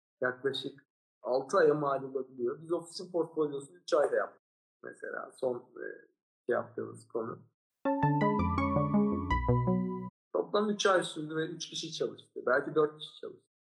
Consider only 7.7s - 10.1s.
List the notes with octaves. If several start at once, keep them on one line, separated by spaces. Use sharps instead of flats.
C#4 A5
D3 A5
G#3 B5
F2 D6
C#4 C#6
D3
G#3
F2
B1 B5
B2
F#3